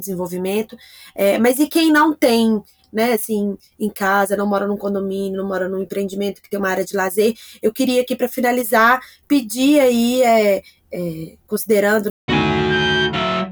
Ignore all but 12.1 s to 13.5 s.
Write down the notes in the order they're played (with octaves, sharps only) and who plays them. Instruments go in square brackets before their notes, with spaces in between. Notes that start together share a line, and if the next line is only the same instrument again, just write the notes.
[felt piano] D2 A2 D#3 [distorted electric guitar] F#4 G#5
[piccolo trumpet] G6
[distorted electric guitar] F#3 F5 [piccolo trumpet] E5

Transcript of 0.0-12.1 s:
desenvolvimento. É, mas e quem não tem né, assim, em casa, não mora num condomínio, não mora num empreendimento que tem uma área de lazer. Eu queria aqui para finalizar pedir aí, é, é, considerando,